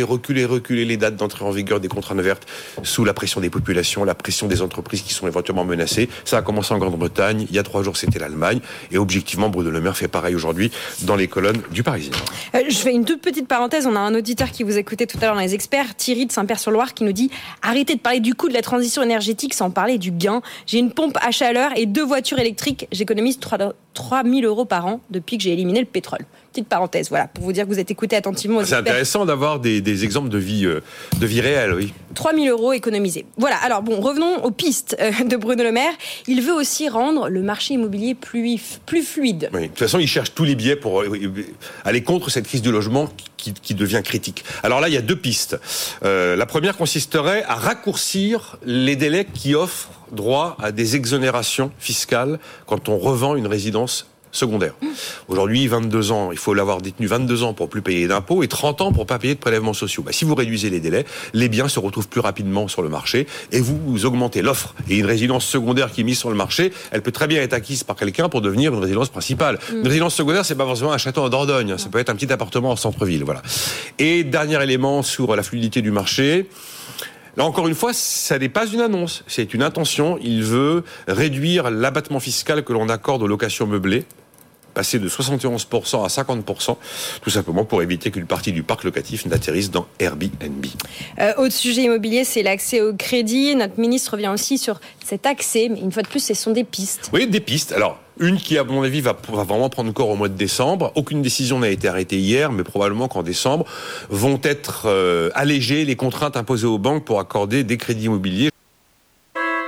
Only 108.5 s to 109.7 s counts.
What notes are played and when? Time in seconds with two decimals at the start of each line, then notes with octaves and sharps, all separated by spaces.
109.36 E4 C5 C#5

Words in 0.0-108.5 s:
reculer, reculer les dates d'entrée en vigueur des contraintes vertes sous la pression des populations, la pression des entreprises qui sont éventuellement menacées. Ça a commencé en Grande-Bretagne. Il y a trois jours, c'était l'Allemagne. Et objectivement, Bruno Le Maire fait pareil aujourd'hui dans les colonnes du Parisien. Euh, Je fais une toute petite parenthèse. On a un auditeur qui vous écoutait tout à l'heure dans les experts, Thierry de Saint-Père-sur-Loire, qui nous dit arrêtez de parler du coût de la transition énergétique sans parler du gain. J'ai une pompe à chaleur et deux voitures électriques. J'économise 3 000 euros par an depuis que j'ai éliminé le pétrole. Petite parenthèse, voilà, pour vous dire que vous êtes écouté attentivement C'est intéressant d'avoir des, des exemples de vie, euh, de vie réelle, oui. 3 000 euros économisés. Voilà, alors bon, revenons aux pistes euh, de Bruno Le Maire. Il veut aussi rendre le marché immobilier plus, plus fluide. Oui. De toute façon, ils cherchent tous les biais pour euh, aller contre cette crise du logement qui, qui devient critique. Alors là, il y a deux pistes. Euh, la première consisterait à raccourcir les délais qui offrent droit à des exonérations fiscales quand on revend une résidence secondaire. Aujourd'hui, 22 ans, il faut l'avoir détenu 22 ans pour plus payer d'impôts et 30 ans pour pas payer de prélèvements sociaux. Bah, si vous réduisez les délais, les biens se retrouvent plus rapidement sur le marché et vous, vous augmentez l'offre. Et une résidence secondaire qui est mise sur le marché, elle peut très bien être acquise par quelqu'un pour devenir une résidence principale. Une résidence secondaire, c'est pas forcément un château en Dordogne, hein. ça peut être un petit appartement en centre-ville, voilà. Et dernier élément sur la fluidité du marché. Là encore une fois, ça n'est pas une annonce, c'est une intention. Il veut réduire l'abattement fiscal que l'on accorde aux locations meublées passer de 71% à 50%, tout simplement pour éviter qu'une partie du parc locatif n'atterrisse dans Airbnb. Euh, autre sujet immobilier, c'est l'accès au crédit. Notre ministre revient aussi sur cet accès, mais une fois de plus, ce sont des pistes. Oui, des pistes. Alors, une qui, à mon avis, va, va vraiment prendre corps au mois de décembre. Aucune décision n'a été arrêtée hier, mais probablement qu'en décembre vont être euh, allégées les contraintes imposées aux banques pour accorder des crédits immobiliers.